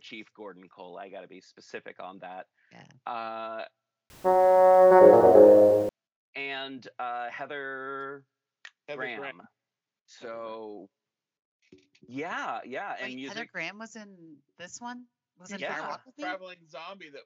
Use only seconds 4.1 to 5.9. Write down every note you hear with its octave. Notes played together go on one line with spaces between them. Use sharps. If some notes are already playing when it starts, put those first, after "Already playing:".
F#3
F#3
G#2
A#2
F#2
G#2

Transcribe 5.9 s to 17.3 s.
and uh, Heather, Heather Graham. Graham. So, yeah, yeah, and Wait, music. Heather Graham was in this one. Was in Yeah. Fire Walk. Traveling zombie that